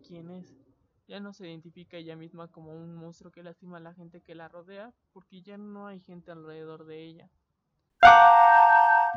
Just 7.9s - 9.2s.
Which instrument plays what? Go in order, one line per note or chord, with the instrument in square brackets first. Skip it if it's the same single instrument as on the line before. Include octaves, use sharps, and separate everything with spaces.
[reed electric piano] F5 F#5 D6 [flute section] A5 A#5 G6